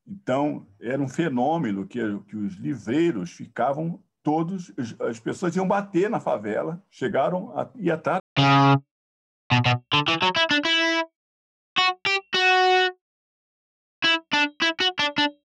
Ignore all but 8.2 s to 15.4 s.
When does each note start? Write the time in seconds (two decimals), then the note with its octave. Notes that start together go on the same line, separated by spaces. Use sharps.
8.38 C#3
9.52 B2
9.66 B2
9.93 D3
10.08 E3
10.22 F#3
10.36 E4
10.51 D4
10.65 E4
11.78 F#4
12.06 G4
12.35 F#4
14.05 E4
14.33 D4
14.62 E4
14.80 F#4
14.99 D4
15.18 D4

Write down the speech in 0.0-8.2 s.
Então, era um fenômeno que, que os livreiros ficavam todos, as pessoas iam bater na favela, chegaram a ir atrás